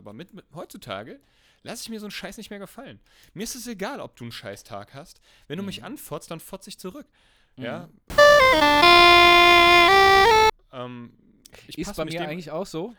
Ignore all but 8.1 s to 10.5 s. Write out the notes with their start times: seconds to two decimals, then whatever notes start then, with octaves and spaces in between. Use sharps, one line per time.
8.18 D5
8.40 C5
8.53 D#4
8.61 D4
8.82 F4
9.88 G4
10.25 A#4
10.31 A4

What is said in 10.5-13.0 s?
ähm, ich Ist passe bei mich, mir dem, eigentlich auch so.